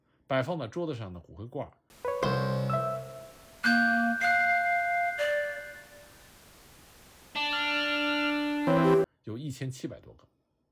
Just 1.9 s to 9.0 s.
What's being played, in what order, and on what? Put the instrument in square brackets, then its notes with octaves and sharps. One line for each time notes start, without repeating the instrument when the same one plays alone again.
[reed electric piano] B4 C#5
[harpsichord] C2 [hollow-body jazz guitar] C5
[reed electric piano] E5 E6
[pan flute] A#3 [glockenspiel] F#6 G6
[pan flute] F5 [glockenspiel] F#6 C7
[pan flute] D5
[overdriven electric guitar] D4
[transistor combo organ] F6
[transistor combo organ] E3 C4 [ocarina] C#5
[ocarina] G4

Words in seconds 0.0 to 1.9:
摆放在桌子上的骨灰罐